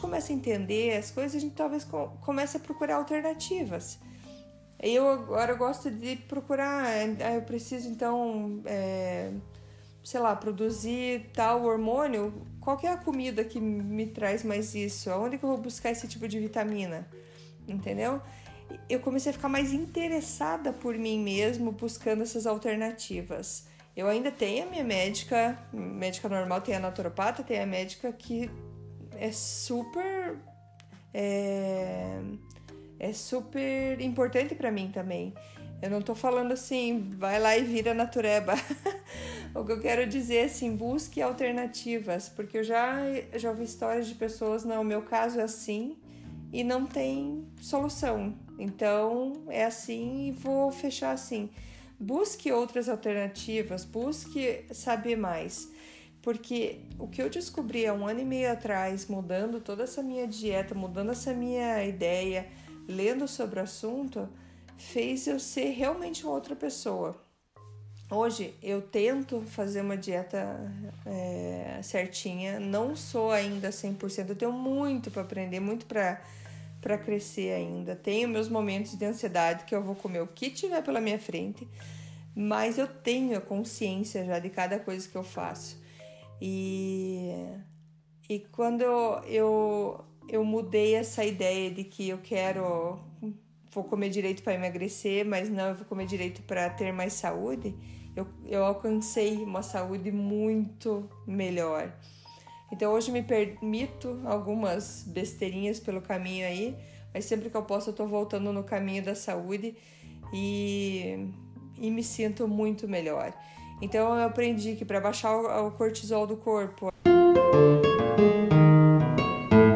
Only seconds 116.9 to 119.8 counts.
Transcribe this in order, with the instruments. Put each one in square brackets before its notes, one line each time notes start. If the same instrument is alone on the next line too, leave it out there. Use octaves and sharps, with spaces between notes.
[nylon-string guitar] F4
C5
D3
C#5
A#2
G#3
D#3
B2
C#5
A2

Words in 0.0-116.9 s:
começa a entender as coisas, a gente talvez comece a procurar alternativas. Eu agora gosto de procurar, ah, eu preciso então é, sei lá, produzir tal hormônio, qual é a comida que me traz mais isso? Aonde que eu vou buscar esse tipo de vitamina? Entendeu? Eu comecei a ficar mais interessada por mim mesmo, buscando essas alternativas. Eu ainda tenho a minha médica, médica normal, tem a naturopata, tem a médica que é super é, é super importante para mim também. Eu não tô falando assim, vai lá e vira natureba. o que eu quero dizer é assim, busque alternativas, porque eu já, já ouvi histórias de pessoas, não, o meu caso é assim e não tem solução. Então é assim e vou fechar assim. Busque outras alternativas, busque saber mais. Porque o que eu descobri há um ano e meio atrás, mudando toda essa minha dieta, mudando essa minha ideia, lendo sobre o assunto, fez eu ser realmente uma outra pessoa. Hoje eu tento fazer uma dieta é, certinha, não sou ainda 100%, eu tenho muito para aprender, muito para para crescer ainda. Tenho meus momentos de ansiedade que eu vou comer o que tiver pela minha frente, mas eu tenho a consciência já de cada coisa que eu faço. E e quando eu eu mudei essa ideia de que eu quero vou comer direito para emagrecer, mas não, eu vou comer direito para ter mais saúde, eu, eu alcancei uma saúde muito melhor. Então hoje me permito algumas besteirinhas pelo caminho aí, mas sempre que eu posso eu tô voltando no caminho da saúde e, e me sinto muito melhor. Então eu aprendi que para baixar o, cortisol do corpo,